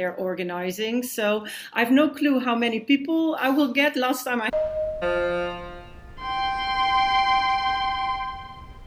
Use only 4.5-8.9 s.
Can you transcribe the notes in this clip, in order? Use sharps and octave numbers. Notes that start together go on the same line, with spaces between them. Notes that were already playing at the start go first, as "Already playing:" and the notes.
D#5
F3
G5 C6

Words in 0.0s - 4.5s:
they're organizing. So I have no clue how many people I will get. Last time I